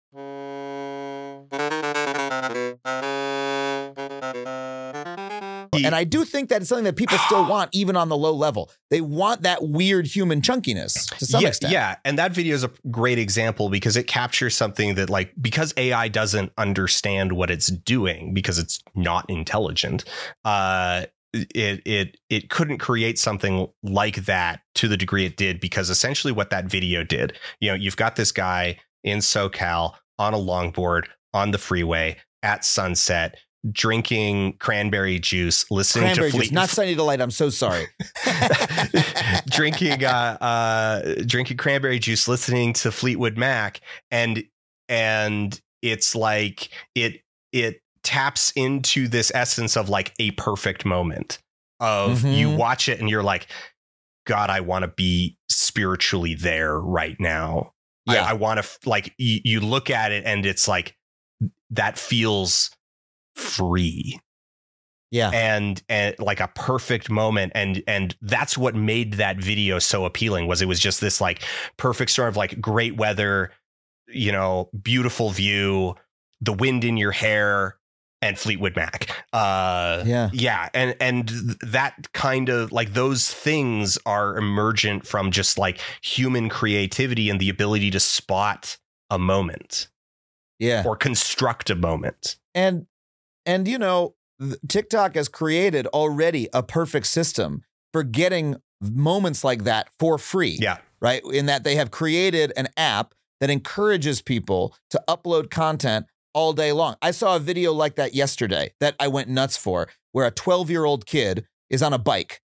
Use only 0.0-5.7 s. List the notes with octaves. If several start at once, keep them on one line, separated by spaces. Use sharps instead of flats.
C#3
C#3
D3
D#3
D3
D3
C#3
D3
C#3
C3
C3
A#2
B2
C3
C#3
C#3
C#3
C3
B2
C3
D3
F3
G3
G#3
G3